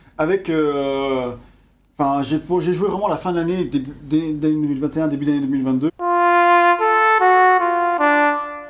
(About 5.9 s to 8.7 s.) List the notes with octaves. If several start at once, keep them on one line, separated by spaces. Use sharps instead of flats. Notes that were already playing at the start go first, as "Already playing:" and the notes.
F4
A4
F#4
F4
D4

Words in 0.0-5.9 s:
avec, euh, enfin j'ai joué vraiment la fin de l'année, début dé- d'année 2021, début d'année 2022,